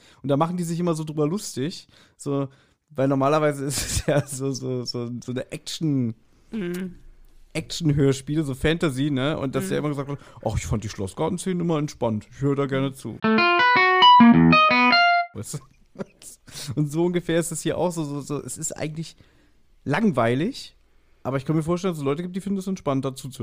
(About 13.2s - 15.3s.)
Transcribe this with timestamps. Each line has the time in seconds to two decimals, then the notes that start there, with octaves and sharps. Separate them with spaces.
13.24 A3
13.38 F4
13.59 B4
13.76 F#4
14.02 B5
14.20 A#3
14.34 E2
14.52 D#5
14.71 B3
14.92 F5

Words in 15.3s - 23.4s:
Weißt du? Und so ungefähr ist es hier auch so, so, so. Es ist eigentlich langweilig, aber ich kann mir vorstellen, dass es Leute gibt, die finden es entspannt, dazu zu